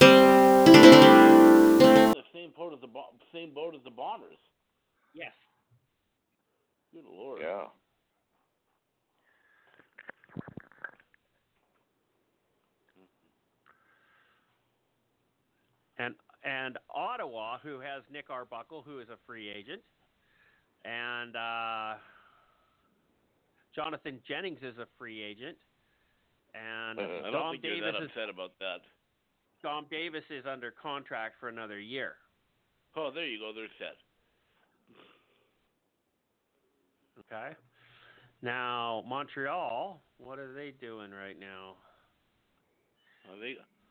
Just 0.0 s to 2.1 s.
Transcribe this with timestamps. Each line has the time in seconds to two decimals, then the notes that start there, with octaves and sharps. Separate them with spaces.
0.01 G3 C4
0.66 E4
0.74 A3 D4
0.83 C4 E4
0.92 A3 D4
1.02 G3
1.80 A3 C4
1.96 A3